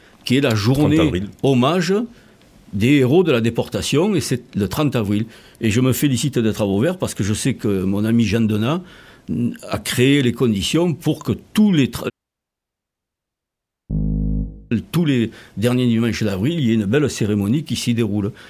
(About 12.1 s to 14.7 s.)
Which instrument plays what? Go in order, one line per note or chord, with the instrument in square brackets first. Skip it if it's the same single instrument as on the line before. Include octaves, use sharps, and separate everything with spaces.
[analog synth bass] G#1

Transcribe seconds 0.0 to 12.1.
qui est la journée hommage des héros de la déportation, et c'est le 30 avril. Et je me félicite d'être à Vauvert parce que je sais que mon ami Jean Donat a créé les conditions pour que tous les,